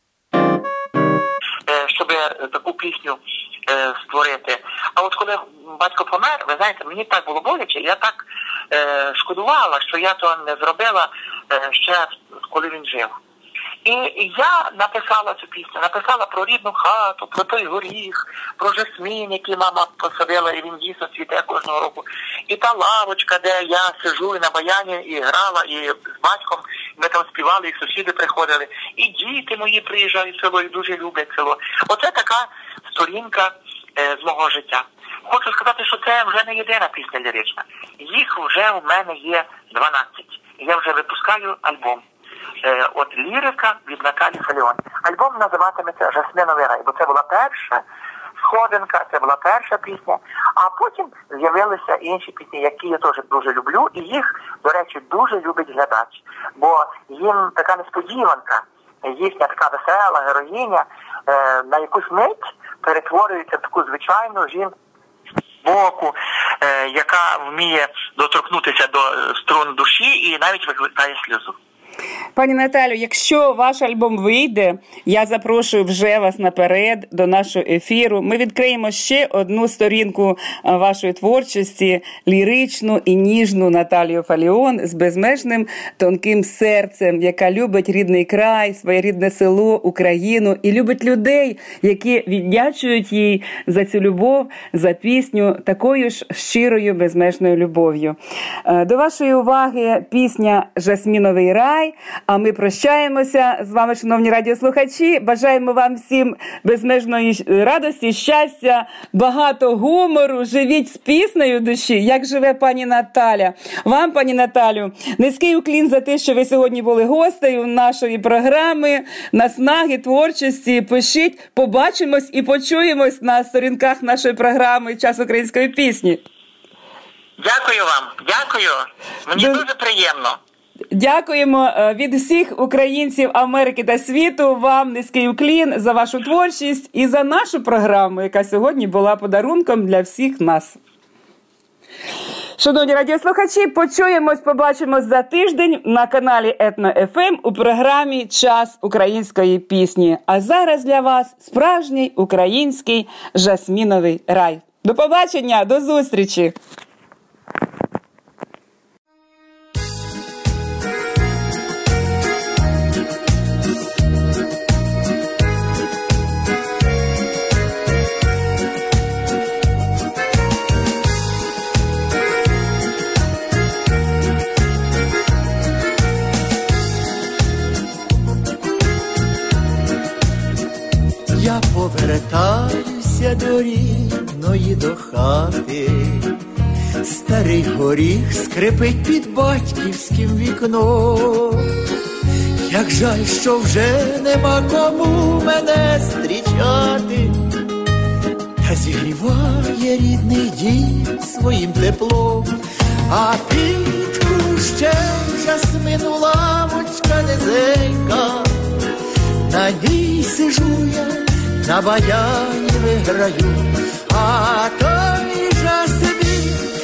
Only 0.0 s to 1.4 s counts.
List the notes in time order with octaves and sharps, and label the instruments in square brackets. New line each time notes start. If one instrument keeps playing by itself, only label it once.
[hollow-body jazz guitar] F#2 D#3 G#3 C4 F4 [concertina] D5
[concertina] C#5
[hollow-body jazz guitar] C3 D#3 G3 [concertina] C#5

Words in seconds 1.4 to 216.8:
е, щоб таку пісню е, створити. А от коли батько помер, ви знаєте, мені так було боляче, я так е, шкодувала, що я то не зробила ще коли він жив. І я написала цю пісню, написала про рідну хату, про той горіх, про жасмін, який мама посадила, і він дійсно цвіте кожного року. І та лавочка, де я сижу і на баяні і грала, і з батьком ми там співали, і сусіди приходили, і діти мої приїжджають село і дуже люблять село. Оце така сторінка е, з мого життя. Хочу сказати, що це вже не єдина пісня лірична. Їх вже у мене є 12. Я вже випускаю альбом. Е, от лірика від Наталі Фаліон. Альбом називатиметься Жасминовий рай, бо це була перша сходинка, це була перша пісня. А потім з'явилися інші пісні, які я теж дуже люблю, і їх, до речі, дуже любить глядач. Бо їм така несподіванка, їхня така весела героїня е, на якусь мить перетворюється в таку звичайну жінку боку, е, яка вміє доторкнутися до струн душі і навіть викликає сльозу. Пані Наталю, якщо ваш альбом вийде, я запрошую вже вас наперед до нашого ефіру. Ми відкриємо ще одну сторінку вашої творчості, ліричну і ніжну Наталію Фаліон з безмежним тонким серцем, яка любить рідний край, своє рідне село, Україну і любить людей, які віддячують їй за цю любов, за пісню, такою ж щирою безмежною любов'ю. Е, До вашої уваги пісня Жасміновий рай. А ми прощаємося з вами, шановні радіослухачі. Бажаємо вам всім безмежної радості, щастя, багато гумору. Живіть з піснею душі, як живе пані Наталя. Вам, пані Наталю, низький уклін за те, що ви сьогодні були гостею нашої програми, наснаги, творчості. Пишіть, побачимось і почуємось на сторінках нашої програми Час української пісні. Дякую вам, дякую. Мені дуже приємно. Дякуємо е, від всіх українців Америки та світу. Вам низький уклін за вашу творчість і за нашу програму, яка сьогодні була подарунком для всіх нас. Шановні радіослухачі, почуємось, побачимось за тиждень на каналі Етно ФМ у програмі Час української пісні. А зараз для вас справжній український жасміновий рай. До побачення, до зустрічі! Я до рідної до хати, старий горіх скрипить під батьківським вікном. Як жаль, що вже нема кому мене зустрічати, та зігріває рідний дім своїм теплом, а під кущем жасмину лавочка низенька. На ній сижу я, на баяні виграю, а той жасмін